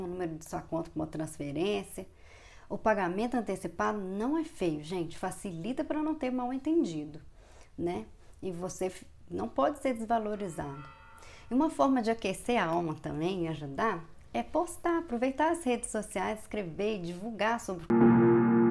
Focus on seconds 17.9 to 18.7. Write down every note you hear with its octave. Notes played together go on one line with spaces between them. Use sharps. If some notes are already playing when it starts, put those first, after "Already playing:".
Already playing: C2 A#2 F3
C2 A#2 F3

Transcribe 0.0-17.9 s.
o número de sua conta com uma transferência. O pagamento antecipado não é feio, gente, facilita para não ter mal entendido, né? E você não pode ser desvalorizado. E uma forma de aquecer a alma também e ajudar é postar, aproveitar as redes sociais, escrever e divulgar sobre